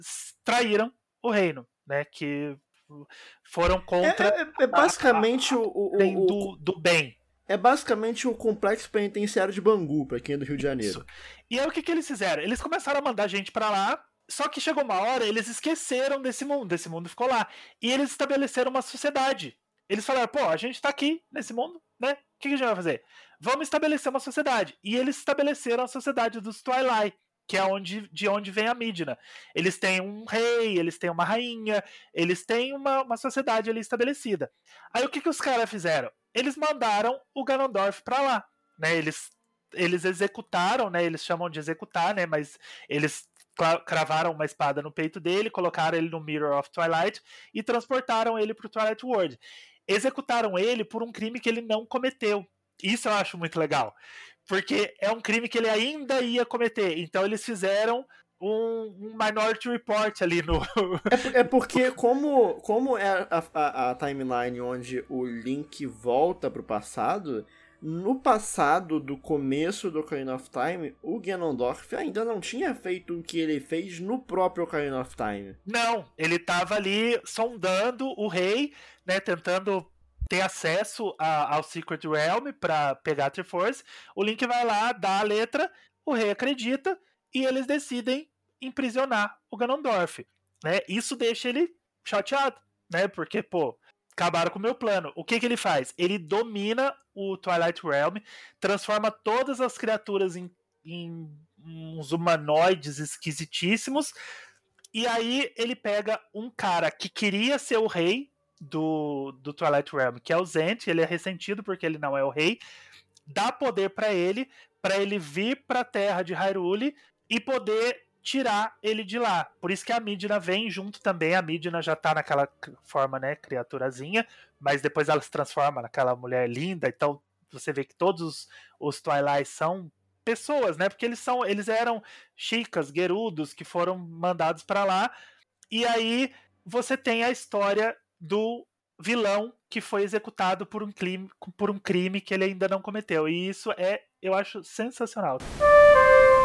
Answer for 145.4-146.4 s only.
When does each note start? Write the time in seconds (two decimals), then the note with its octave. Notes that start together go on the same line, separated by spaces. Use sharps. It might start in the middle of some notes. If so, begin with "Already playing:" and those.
145.62 D5
145.95 C5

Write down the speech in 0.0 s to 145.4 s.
traíram o reino, né? Que foram contra. É, é, é basicamente a, a, o, o, do, do bem. É basicamente o complexo penitenciário de Bangu, pra quem é do Rio de Janeiro. Isso. E aí o que, que eles fizeram? Eles começaram a mandar gente para lá, só que chegou uma hora, eles esqueceram desse mundo, desse mundo ficou lá. E eles estabeleceram uma sociedade. Eles falaram, pô, a gente tá aqui nesse mundo, né? O que, que a gente vai fazer? Vamos estabelecer uma sociedade. E eles estabeleceram a sociedade dos Twilight que é onde, de onde vem a Midna. Eles têm um rei, eles têm uma rainha, eles têm uma, uma sociedade ali estabelecida. Aí o que, que os caras fizeram? Eles mandaram o Ganondorf para lá, né? Eles, eles executaram, né? Eles chamam de executar, né? Mas eles cravaram uma espada no peito dele, colocaram ele no Mirror of Twilight e transportaram ele para o Twilight World. Executaram ele por um crime que ele não cometeu. Isso eu acho muito legal. Porque é um crime que ele ainda ia cometer. Então eles fizeram um, um Minority Report ali no. é, é, porque, como, como é a, a, a, timeline onde o Link volta pro passado, no passado do começo do Ocarina of Time, o Ganondorf ainda não tinha feito o que ele fez no próprio Ocarina of Time. Não, ele tava ali sondando o rei, né, tentando ter acesso a, ao Secret Realm para pegar a Triforce. O Link vai lá, dá a letra, o rei acredita e eles decidem imprisionar o Ganondorf. Né? Isso deixa ele chateado, né? Porque, pô, acabaram com o meu plano. O que, que ele faz? Ele domina o Twilight Realm, transforma todas as criaturas em, em uns humanoides esquisitíssimos. E aí ele pega um cara que queria ser o rei do, do Twilight Realm, que é o Zent, ele é ressentido porque ele não é o rei, dá poder para ele, para ele vir para a terra de Hyrule e poder tirar ele de lá. Por isso que a Midna vem junto também. A Midna já tá naquela forma, né, criaturazinha, mas depois ela se transforma naquela mulher linda, então você vê que todos os, Twilight são pessoas, né? Porque eles são, eles eram chicas, guerudos que foram mandados para lá. E aí você tem a história do vilão que foi executado por um crime, por um crime que ele ainda não cometeu. E isso é, eu acho sensacional.